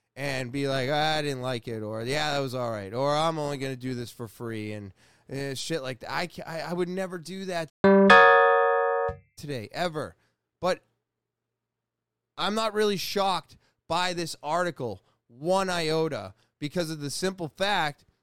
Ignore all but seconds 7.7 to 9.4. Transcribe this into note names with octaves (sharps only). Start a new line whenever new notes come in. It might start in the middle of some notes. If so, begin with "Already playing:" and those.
G3
A#4 C#5 F#5 D#6 G#6 A6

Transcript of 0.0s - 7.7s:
and be like, "Ah, I didn't like it, or yeah, that was all right, or I'm only gonna do this for free and uh, shit like that. I, I I would never do that